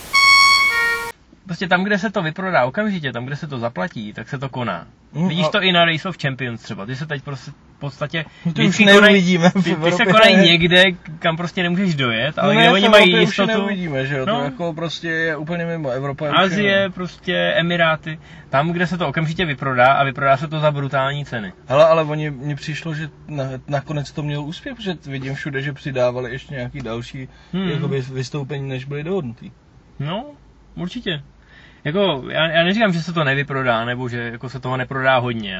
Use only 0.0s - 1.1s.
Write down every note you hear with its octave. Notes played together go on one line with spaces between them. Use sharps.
C#6
A#4